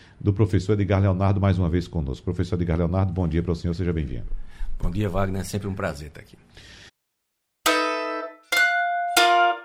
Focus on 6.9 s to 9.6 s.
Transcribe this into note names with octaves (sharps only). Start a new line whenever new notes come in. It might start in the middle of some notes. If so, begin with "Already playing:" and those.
D#4 A4 B4 E5
F5 F#6
F4 A#4 D5 F5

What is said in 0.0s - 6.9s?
do professor Edgar Leonardo mais uma vez conosco. Professor Edgar Leonardo, bom dia para o senhor, seja bem-vindo. Bom dia, Wagner, é sempre um prazer estar aqui.